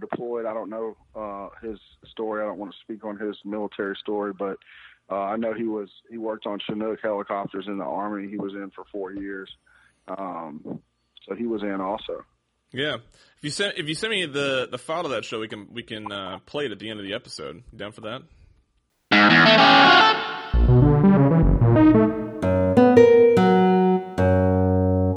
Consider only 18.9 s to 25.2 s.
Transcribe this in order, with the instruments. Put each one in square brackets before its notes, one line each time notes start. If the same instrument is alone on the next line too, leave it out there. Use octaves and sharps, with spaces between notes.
[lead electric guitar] G#2
E2
A3
C#4 G4
F4 F#4
A4
[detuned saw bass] A#1
B2
D3
G3
C#3
E3
F#1
A#2
D#4
A3
[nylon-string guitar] F#2
B3
A#4
F#3
F#2